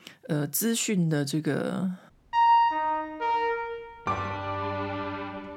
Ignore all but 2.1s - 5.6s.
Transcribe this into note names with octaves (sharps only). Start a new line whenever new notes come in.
A#5
D#4
A#4
G2 G3 D4 D6